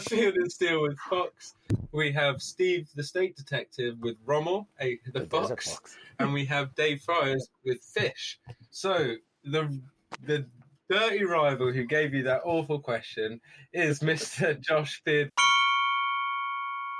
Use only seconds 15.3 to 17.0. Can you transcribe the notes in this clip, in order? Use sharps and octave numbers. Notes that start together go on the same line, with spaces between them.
B5 C#6 F6 C#7 D7 G7